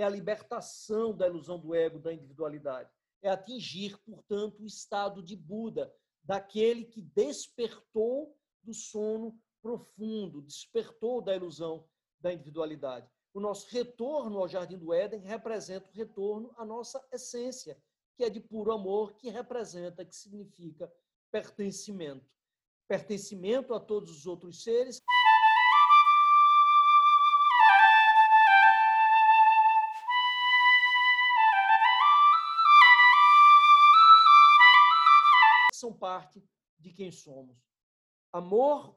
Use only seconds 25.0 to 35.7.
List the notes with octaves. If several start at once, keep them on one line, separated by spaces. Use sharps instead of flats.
B5
A5
A5
B5
D6
D6
D6
B5
A5
G5
A5
A5
A5
G5
A5
B5
A5
G5
A5
A5
B5
D6
E6
D6
B5
B5
D6
E6
D6
B5
D6
E6
D6
D6
B5
A5
B5